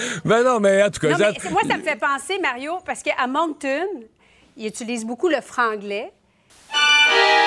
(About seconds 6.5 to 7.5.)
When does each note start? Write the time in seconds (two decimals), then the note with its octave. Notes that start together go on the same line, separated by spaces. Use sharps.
6.72 A5 D6 F#6
7.09 E4 G4 A#4 D#5 G#5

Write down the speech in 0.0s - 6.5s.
Ben non, mais en tout cas, Non, mais moi, ça me fait penser, Mario, parce qu'à Moncton, ils utilisent beaucoup le franglais.